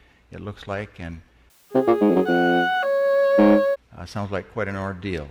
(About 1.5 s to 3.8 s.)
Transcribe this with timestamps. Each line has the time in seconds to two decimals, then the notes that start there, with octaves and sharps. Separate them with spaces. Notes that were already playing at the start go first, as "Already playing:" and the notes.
1.73 C3 G#4
1.87 A#2
2.01 G#2
2.09 F2
2.15 F#2
2.28 F2 F#5
2.83 C#5
3.38 G#2